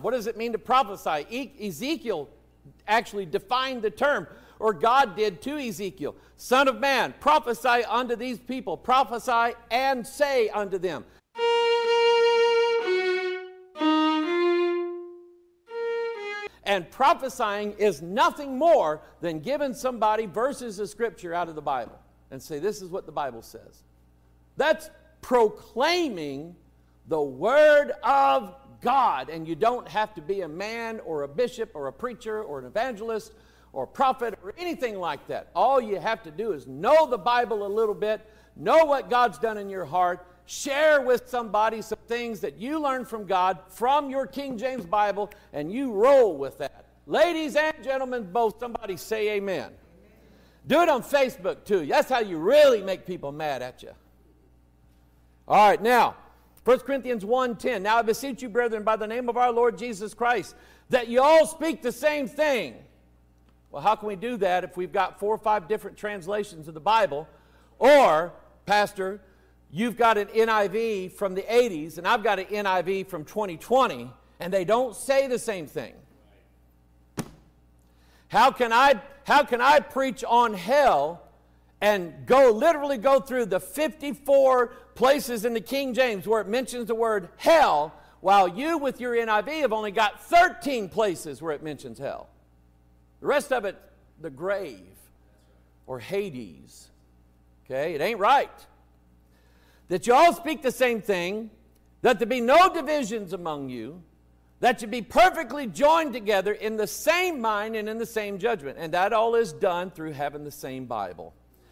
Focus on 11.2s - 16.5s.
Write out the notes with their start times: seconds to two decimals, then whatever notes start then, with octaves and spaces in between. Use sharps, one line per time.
11.37 A#4
11.86 A#4
12.82 F#4
13.77 D#4
14.25 F4
15.69 A#4
16.17 G#4